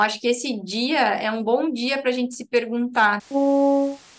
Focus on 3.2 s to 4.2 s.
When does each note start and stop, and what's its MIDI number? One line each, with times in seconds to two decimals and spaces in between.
3.33 3.91 61